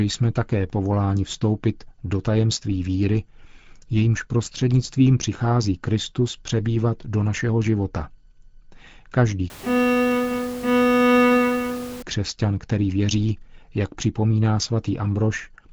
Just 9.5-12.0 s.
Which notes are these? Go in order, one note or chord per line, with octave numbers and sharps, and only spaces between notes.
B3
B3